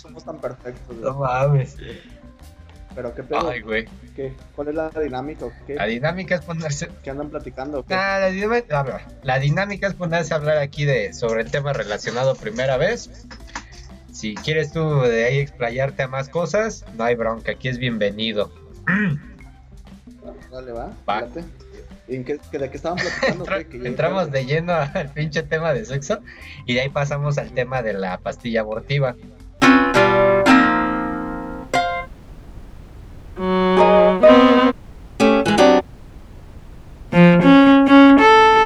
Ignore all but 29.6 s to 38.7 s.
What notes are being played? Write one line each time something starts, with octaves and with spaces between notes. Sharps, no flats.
C4 C#4 F4 B4
B2 G3 F4
F3 A#3 C4 D#4 F4
C5 F5
F#3
G#4 A#4 D#5
B3 C4 D#5
A3 C#4 G4
E3 G#3
F#3 B3 C4 D4 G4
F3
C#4
C#4
A4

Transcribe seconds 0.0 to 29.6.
somos tan perfectos, No güey. mames. Pero qué pedo, Ay, güey. ¿qué? ¿Cuál es la dinámica? o ¿Qué, La dinámica es ponerse. ¿Qué andan platicando? Nah, la, dinámica, la dinámica es ponerse a hablar aquí de sobre el tema relacionado primera vez. Si quieres tú de ahí explayarte a más cosas, no hay bronca, aquí es bienvenido. Dale, va. Va. Late. ¿Y en qué, que ¿De qué estaban platicando? Entra-? Que entramos de lleno al pinche tema de sexo y de ahí pasamos al tema de la pastilla abortiva